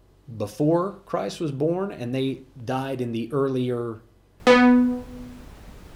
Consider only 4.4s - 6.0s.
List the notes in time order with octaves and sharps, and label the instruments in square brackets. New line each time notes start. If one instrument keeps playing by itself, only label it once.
[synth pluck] B3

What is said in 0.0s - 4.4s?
before Christ was born and they died in the earlier